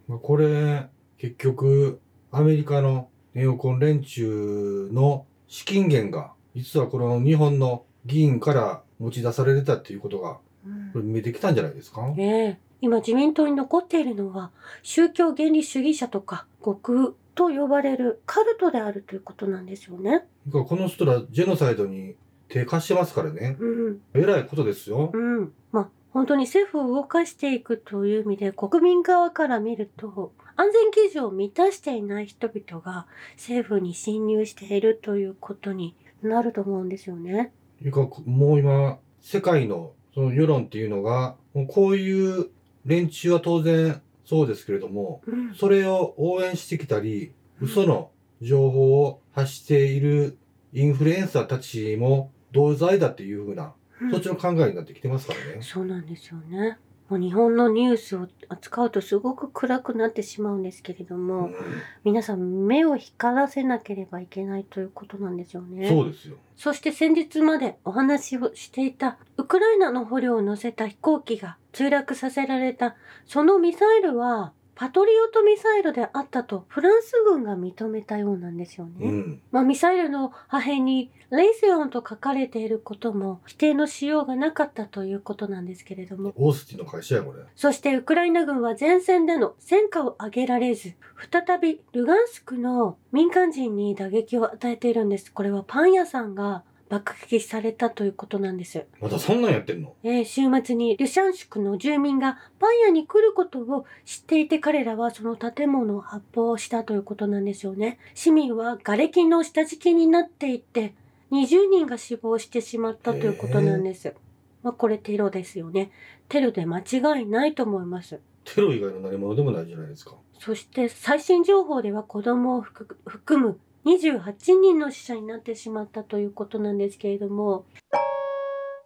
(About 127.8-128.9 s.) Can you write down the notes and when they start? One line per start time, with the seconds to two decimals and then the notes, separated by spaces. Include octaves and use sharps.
127.93 C#5 D5 G#5 A#5